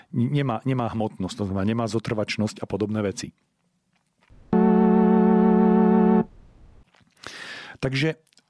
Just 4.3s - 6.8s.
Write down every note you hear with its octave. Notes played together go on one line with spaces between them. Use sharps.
F#3 A3